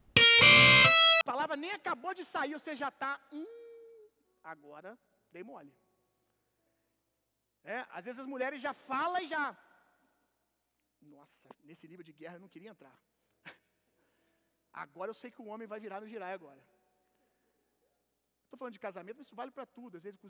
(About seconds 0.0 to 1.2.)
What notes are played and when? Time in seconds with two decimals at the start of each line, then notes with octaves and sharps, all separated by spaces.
0.17 A#4
0.42 C5 D5
0.84 E5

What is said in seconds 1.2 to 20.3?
palavra nem acabou de sair, você já está. Hum, agora dei mole. É, às vezes as mulheres já falam e já. Nossa, nesse nível de guerra eu não queria entrar. Agora eu sei que o homem vai virar no girar agora. Estou falando de casamento, mas isso vale para tudo. Às vezes com